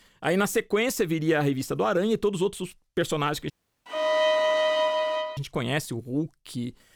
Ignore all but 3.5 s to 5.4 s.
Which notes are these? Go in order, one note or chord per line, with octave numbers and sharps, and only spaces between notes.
D#5 B5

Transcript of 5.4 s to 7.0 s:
gente conhece, o Hulk.